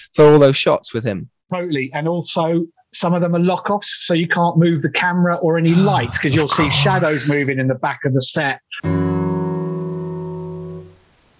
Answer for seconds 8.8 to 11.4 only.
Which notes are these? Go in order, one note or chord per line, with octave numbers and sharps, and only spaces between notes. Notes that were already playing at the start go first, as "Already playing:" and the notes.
F#2 E3 F#3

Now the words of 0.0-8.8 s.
for all those shots with him? Totally. And also some of them are lock offs, so you can't move the camera or any lights because you'll see shadows moving in the back of the set.